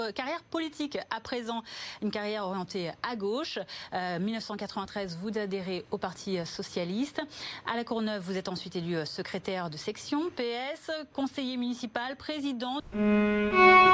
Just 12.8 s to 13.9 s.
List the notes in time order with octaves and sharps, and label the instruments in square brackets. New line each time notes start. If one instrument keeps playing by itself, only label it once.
[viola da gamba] G#3
F#4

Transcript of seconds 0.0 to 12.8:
Carrière politique à présent, une carrière orientée à gauche. 1993, vous adhérez au Parti socialiste. À la Courneuve, vous êtes ensuite élu euh, secrétaire de section PS, conseiller municipal, président